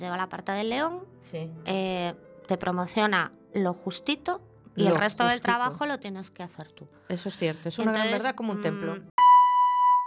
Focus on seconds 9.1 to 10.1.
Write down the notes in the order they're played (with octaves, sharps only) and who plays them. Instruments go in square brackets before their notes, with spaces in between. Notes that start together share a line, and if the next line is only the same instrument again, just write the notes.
[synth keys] B5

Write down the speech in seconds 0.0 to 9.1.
lleva la parte del león, Sí. eh, te promociona lo justito y Lo el resto del trabajo lo tienes que hacer tú. Eso es cierto, es una gran verdad como un mm, templo.